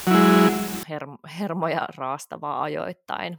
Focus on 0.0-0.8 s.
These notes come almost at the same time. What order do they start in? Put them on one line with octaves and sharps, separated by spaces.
F#3 E4 G#3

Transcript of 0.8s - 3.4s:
hermo, hermoja raastavaa ajoittain,